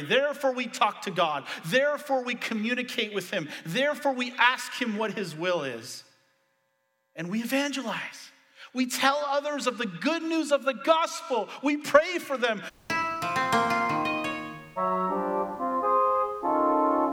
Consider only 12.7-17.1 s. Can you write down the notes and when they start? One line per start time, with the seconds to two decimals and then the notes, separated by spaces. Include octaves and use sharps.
12.90 E4
13.22 F3
13.36 C4
13.52 A#3
13.70 F4
13.89 D#3
14.05 D#5
14.24 C#5
14.77 F#3 C#5 E5 A#5
15.10 F3 G3 D4 G4
15.59 C4 F4
15.83 G#4 C5 D#6
16.43 D#3 C#4 F4 A4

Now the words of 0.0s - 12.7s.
Therefore, we talk to God. Therefore, we communicate with Him. Therefore, we ask Him what His will is. And we evangelize. We tell others of the good news of the gospel. We pray for them.